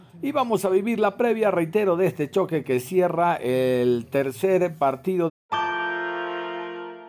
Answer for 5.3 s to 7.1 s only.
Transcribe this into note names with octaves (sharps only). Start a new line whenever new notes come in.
F3 A3 A#4 A5 D6 G6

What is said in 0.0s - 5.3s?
Y vamos a vivir la previa, reitero, de este choque que cierra el tercer partido